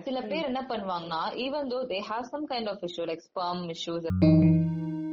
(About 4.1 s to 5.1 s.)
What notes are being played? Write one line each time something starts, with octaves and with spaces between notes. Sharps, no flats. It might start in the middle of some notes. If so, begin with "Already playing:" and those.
Already playing: F#2
E3 D#4
E3